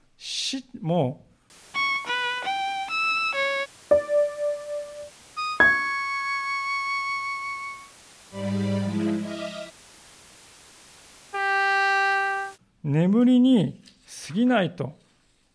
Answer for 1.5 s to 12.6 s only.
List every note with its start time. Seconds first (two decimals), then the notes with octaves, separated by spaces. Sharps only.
1.75 C#6
2.07 B4
2.45 G5
2.91 E6
3.35 C#5
3.91 D5
5.37 D#6
5.60 C#6 G#6
8.29 G#2 G3 D5 B5
8.82 F3 G#3 E4
9.21 D#5 E5 D6 D#6 F6
11.35 G4